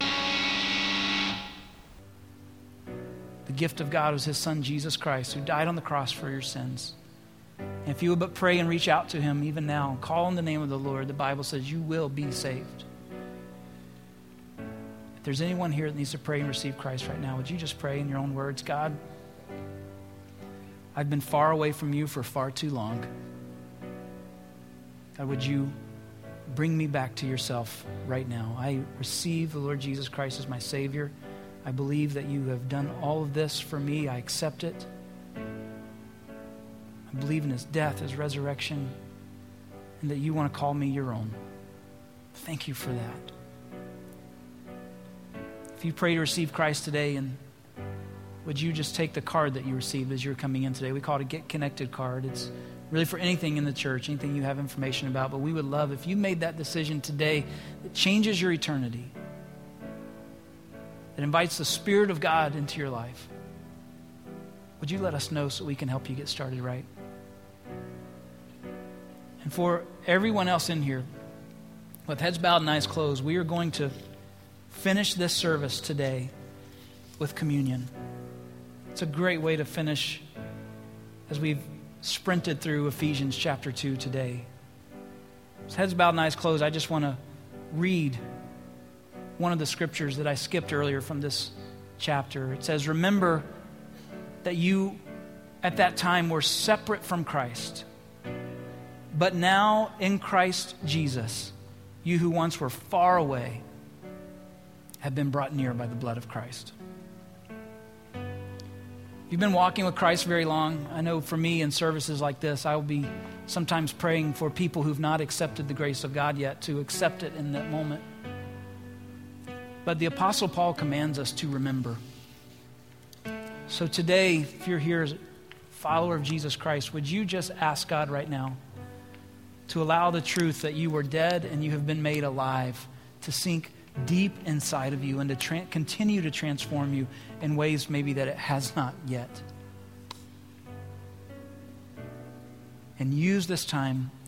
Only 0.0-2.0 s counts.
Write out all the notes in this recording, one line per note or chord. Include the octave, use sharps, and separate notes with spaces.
G2 C#4